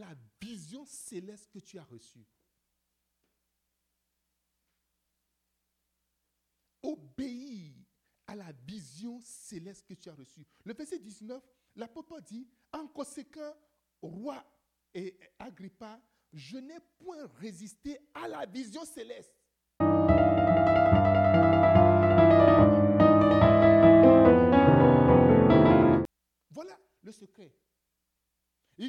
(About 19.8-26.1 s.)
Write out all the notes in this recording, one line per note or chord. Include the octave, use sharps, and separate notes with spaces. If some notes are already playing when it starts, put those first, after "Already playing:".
Already playing: G2 E3 D4 D#4 D#5
G2 E5
F5
E5
F5
E3 E5
F5
E5
F5
E5
G2 F5
E5
F5
E5
E3 F5
E5
F5
E4 E5
G2 F4 F5
E5
F5
E3 E4 E5
D#5
D5
D#4 D#5
G#2 D4 D5
E3 D#4 D#5
D5
D#5
G#2 E4 E5
E4 E5
E3 E4 E5
C4 C5
F2 B3 B4
C#4 C#5
C3 D#3
B3 B4
F2 B3 B4
A3 A4
C3 D#3 E4
E4
F4
E4